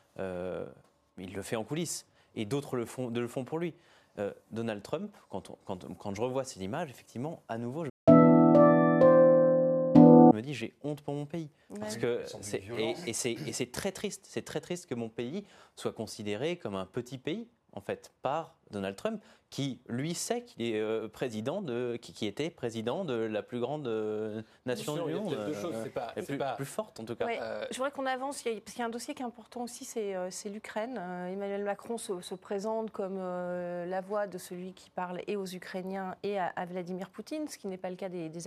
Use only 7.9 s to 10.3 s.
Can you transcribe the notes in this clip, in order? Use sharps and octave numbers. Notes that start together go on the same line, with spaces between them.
E3 B3 D4 E5
D5
C5
E3 B3 D4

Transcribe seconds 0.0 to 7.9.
Euh, il le fait en coulisses. Et d'autres le font, de le font pour lui. Euh, Donald Trump, quand, on- quand, quand je revois ces images, effectivement, à nouveau, je